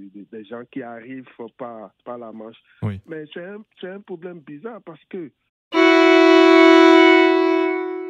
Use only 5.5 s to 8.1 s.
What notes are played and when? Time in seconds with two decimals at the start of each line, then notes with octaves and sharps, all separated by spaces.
5.73 E4 F#4